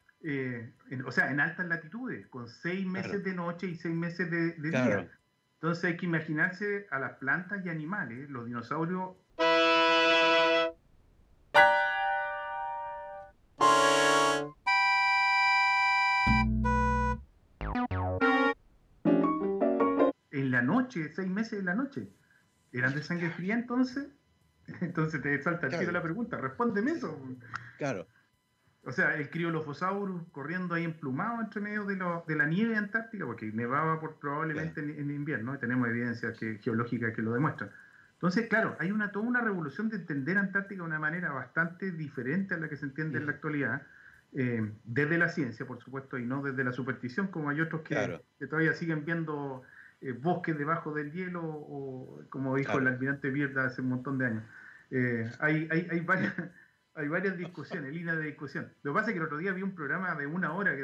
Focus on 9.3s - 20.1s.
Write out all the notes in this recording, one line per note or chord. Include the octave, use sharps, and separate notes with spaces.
E4 B4 E5
D5 G5 A#5 F#6 G#6 B6
D3 C#4 E4 A#4 C#5 C6
G5 B5
B1 A3
B4
G#1
B3
F#2
C4 C#4 A#4
F3 A3 C#4 D4 G4
D#4 C#6
G3 G4
A#3 C#4 F#4 D5 E5
C#4 A#4 C#6
C#4 D4 F4 A#4 C5 D5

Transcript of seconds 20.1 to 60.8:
en la noche, seis meses en la noche. ¿Eran de sangre fría entonces? Entonces te salta el la pregunta, respóndeme eso. Claro. O sea, el criolofosaurus corriendo ahí emplumado entre medio de, de la nieve antártica, porque nevaba por, probablemente en, invierno, y tenemos evidencias que, geológicas que lo demuestran. Entonces, claro, hay una, toda una revolución de entender Antártica de una manera bastante diferente a la que se entiende en la actualidad, eh, desde la ciencia, por supuesto, y no desde la superstición, como hay otros que, todavía siguen viendo eh, bosques debajo del hielo, o como dijo el almirante Bierda hace un montón de años. Eh, hay, hay, hay, varias, hay varias discusiones, líneas de discusión. Lo que pasa es que el otro día vi un programa de una hora que